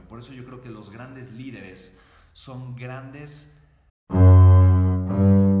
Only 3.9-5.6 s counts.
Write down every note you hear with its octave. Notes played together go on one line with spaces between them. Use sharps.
F#2
G2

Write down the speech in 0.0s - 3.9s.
Por eso yo creo que los grandes líderes son grandes